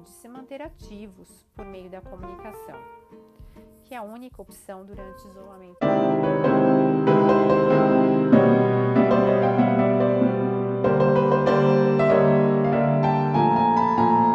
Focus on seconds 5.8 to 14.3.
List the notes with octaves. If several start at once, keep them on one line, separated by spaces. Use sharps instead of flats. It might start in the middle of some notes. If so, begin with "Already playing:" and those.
C3 D#3 G#3 C4 E4 D5 E5
B4 C#5
C3 D#3 G#3 C4 E4 C5
C3 D#3 G#3 C4 E4 B4
C5
C5
C3 D#3 G#3 C4 E4
B2 G3 B3 C#5 D#5
B2 G3 B3 D5 E5
C5 D5
C#5 D#5
F5 G5
B2 G3 B3 E5 F#5
D5 E5
C5 D5
B2 G3 B3
D3 G3 A#3 C5
C5
B4
C5
D3 G3 A#3 C5 D5
E5
D3 G3 A#3 C#5 D#5
F5
D3 G3 A#3 D5 E5
G5 A5
A#2 F3 A3 G#5 A#5
G#5 A#5
A5 B5
A#2 F3 A3 G#5 A#5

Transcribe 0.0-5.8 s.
de se manter ativos por meio da comunicação, que é a única opção durante o isolamento